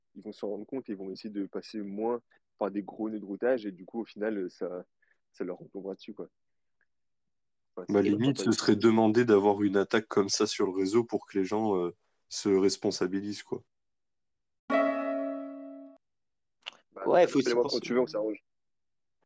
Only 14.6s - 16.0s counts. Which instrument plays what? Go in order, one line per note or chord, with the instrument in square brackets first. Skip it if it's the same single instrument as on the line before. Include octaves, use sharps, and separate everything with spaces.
[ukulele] C#4 D#5 E5